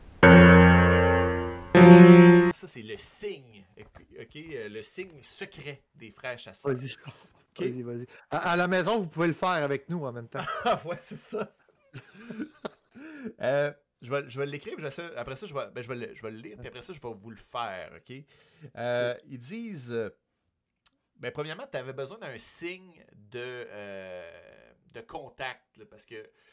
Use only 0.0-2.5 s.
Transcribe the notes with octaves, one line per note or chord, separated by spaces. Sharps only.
F2 A#4 C#5 F#6 G6 C#7
F3 F#3